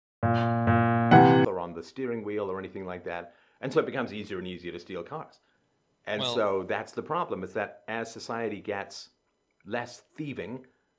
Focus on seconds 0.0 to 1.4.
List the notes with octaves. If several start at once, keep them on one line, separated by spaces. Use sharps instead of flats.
A#2
A#2
C3 E3 F#5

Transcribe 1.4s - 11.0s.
or on the steering wheel or anything like that. And so it becomes easier and easier to steal cars. And well, so that's the problem is that as society gets less thieving,